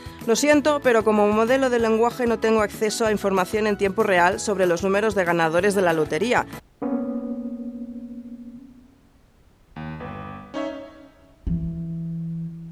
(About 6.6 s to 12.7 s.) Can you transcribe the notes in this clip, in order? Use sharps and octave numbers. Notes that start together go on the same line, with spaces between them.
A#3 B3 C#4
D#2
G1 B4
C#4 D#4 C#5 E5
E3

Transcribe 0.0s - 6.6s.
Lo siento, pero como modelo de lenguaje no tengo acceso a información en tiempo real sobre los números de ganadores de la lotería,